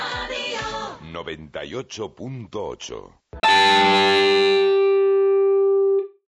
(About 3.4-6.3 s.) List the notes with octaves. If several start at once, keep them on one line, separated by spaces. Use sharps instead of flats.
G4 A5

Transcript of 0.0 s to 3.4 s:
98.8.